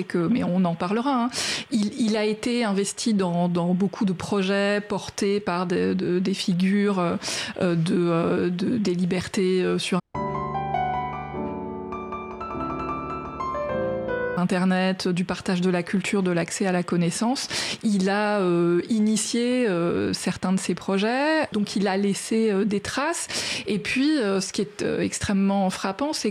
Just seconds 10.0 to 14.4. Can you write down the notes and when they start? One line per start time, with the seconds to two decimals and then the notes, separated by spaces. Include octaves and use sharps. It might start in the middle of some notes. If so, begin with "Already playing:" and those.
10.14 D2 D3 G3 B5
10.34 C6
10.54 G5
10.74 F#5
10.94 B5
11.13 D6
11.32 F#2 F#3 A3 D4
11.92 D6
12.12 D6
12.31 D6
12.41 E6
12.50 D2 C3 F#3 A3 E4 D6
12.60 E6
12.70 D6
12.79 E6
12.89 D6
13.10 E6
13.25 D6
13.40 C6
13.54 D5
13.69 A1 A2 G3 C5
14.08 B4